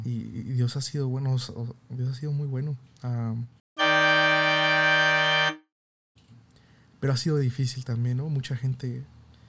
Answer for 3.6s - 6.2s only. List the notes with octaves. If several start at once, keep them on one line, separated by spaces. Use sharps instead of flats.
D#3 D5 G5 G6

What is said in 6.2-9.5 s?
Pero ha sido difícil también, ¿no? Mucha gente,